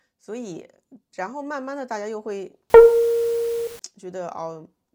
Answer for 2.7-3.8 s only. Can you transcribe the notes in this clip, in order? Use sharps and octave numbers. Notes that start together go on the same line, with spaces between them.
A#4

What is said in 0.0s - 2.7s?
所以，然后慢慢的，大家又会